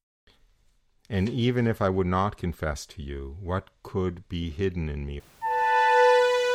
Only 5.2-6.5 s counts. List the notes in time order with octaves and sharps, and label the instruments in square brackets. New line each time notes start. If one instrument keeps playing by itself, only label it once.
[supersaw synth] B4 [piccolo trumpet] A5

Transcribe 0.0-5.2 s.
And even if I would not confess to you, what could be hidden in me,